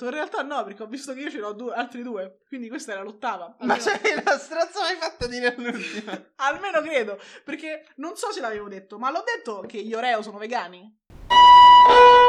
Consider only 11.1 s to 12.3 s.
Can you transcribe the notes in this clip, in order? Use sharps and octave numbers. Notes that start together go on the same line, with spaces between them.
B5
B4